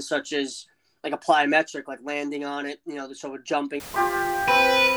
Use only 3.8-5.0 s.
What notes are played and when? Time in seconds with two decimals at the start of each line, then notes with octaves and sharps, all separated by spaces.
3.94 F4 G4 C6
4.48 C4 B4